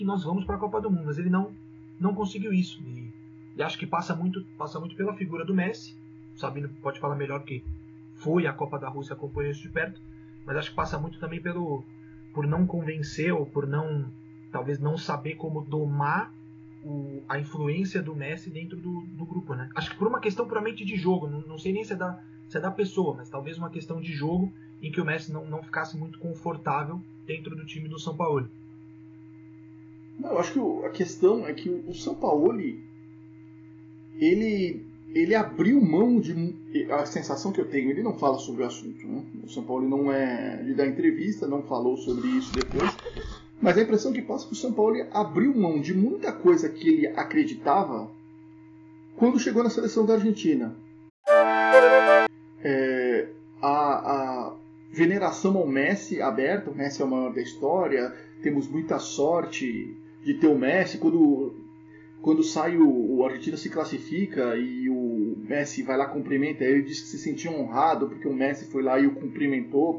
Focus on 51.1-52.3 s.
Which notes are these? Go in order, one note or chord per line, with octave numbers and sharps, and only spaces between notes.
A3 E4 A4 D5 E5 G5
C5
B4
C5
D5